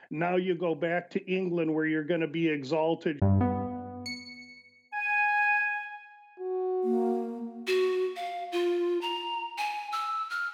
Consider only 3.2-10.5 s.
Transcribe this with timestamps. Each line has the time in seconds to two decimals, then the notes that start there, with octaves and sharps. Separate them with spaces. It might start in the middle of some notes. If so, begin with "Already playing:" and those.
3.22 G2
3.41 B3
4.06 C#7
4.93 G#5
6.39 F#4
6.84 A#3
7.67 F#4
8.16 F5
8.52 F4
9.01 A#5
9.58 G#5
9.92 E6
10.30 F6